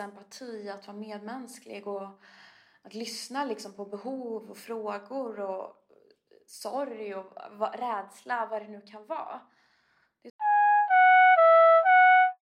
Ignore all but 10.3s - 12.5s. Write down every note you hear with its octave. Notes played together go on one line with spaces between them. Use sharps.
G#5
F#5
E5
F#5